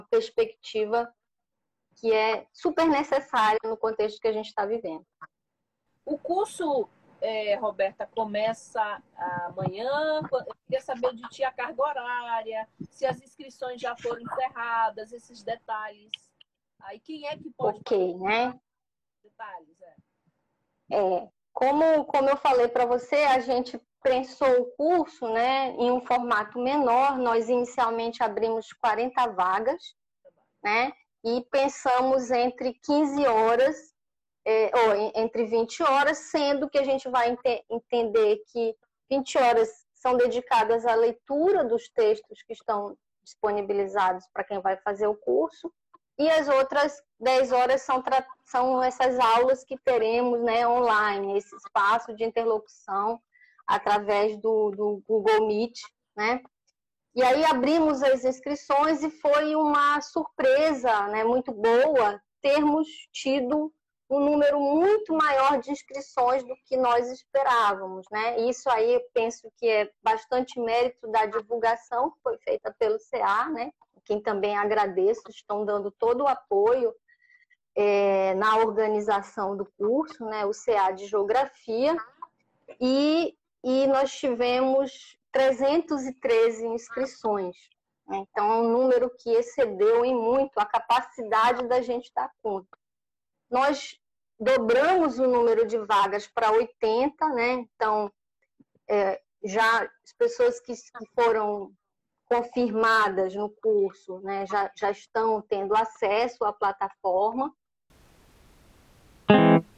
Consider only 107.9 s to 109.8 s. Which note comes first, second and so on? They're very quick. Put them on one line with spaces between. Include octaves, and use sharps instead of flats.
G#3 C4 E3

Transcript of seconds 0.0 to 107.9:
perspectiva que é super necessária no contexto que a gente está vivendo. O curso, é, Roberta, começa amanhã. Eu queria saber de ti a carga horária, se as inscrições já foram encerradas, esses detalhes. Aí quem é que pode. Ok, né? Detalhes, é. É, como, como eu falei para você, a gente pensou o curso né, em um formato menor. Nós inicialmente abrimos 40 vagas, né? E pensamos entre 15 horas, é, ou entre 20 horas, sendo que a gente vai ente entender que 20 horas são dedicadas à leitura dos textos que estão disponibilizados para quem vai fazer o curso, e as outras 10 horas são, são essas aulas que teremos né, online, esse espaço de interlocução através do, do Google Meet, né? E aí abrimos as inscrições e foi uma surpresa né, muito boa termos tido um número muito maior de inscrições do que nós esperávamos, né? Isso aí eu penso que é bastante mérito da divulgação que foi feita pelo CA, né? Quem também agradeço, estão dando todo o apoio é, na organização do curso, né? O CA de Geografia, e, e nós tivemos 313 inscrições. Né? Então, é um número que excedeu em muito a capacidade da gente dar conta. Nós dobramos o número de vagas para 80, né? Então, é, já as pessoas que, foram confirmadas no curso né, já, já estão tendo acesso à plataforma.